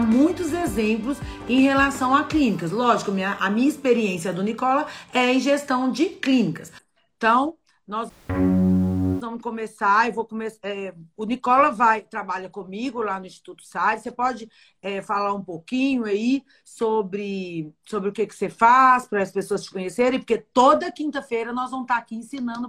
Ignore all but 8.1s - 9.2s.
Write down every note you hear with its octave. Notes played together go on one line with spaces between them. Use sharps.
F#2